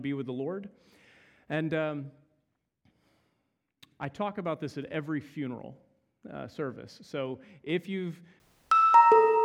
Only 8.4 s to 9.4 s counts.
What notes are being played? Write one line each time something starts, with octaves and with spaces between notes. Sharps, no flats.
E6
A#5
A4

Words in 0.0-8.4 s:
to be with the Lord. And um, I talk about this at every funeral uh, service. So if you've